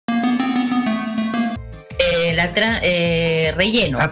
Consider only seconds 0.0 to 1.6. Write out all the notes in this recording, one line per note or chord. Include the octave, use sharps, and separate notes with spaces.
A#3
B3
C4
B3
B3
A3
A3
A#3